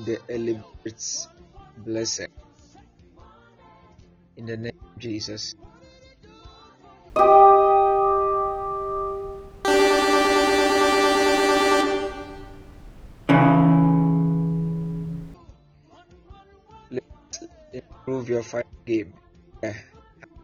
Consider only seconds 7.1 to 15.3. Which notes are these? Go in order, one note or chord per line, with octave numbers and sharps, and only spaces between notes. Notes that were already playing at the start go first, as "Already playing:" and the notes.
G4 D#5
D4 G4
C#3 E3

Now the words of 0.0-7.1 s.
the early bird's blessing in the name of Jesus.